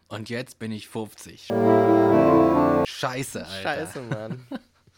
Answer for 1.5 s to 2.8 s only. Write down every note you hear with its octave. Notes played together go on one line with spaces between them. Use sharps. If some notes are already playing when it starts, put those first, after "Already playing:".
Already playing: A2 G3 A#3
E4
E4
F2 D3 A3 E4
F4
E4
D4